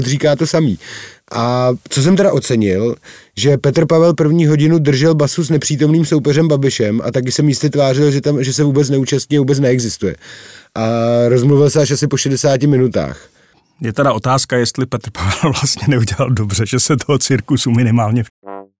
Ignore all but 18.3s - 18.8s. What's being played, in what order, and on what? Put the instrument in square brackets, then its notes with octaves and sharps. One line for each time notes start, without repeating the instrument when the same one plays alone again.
[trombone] G2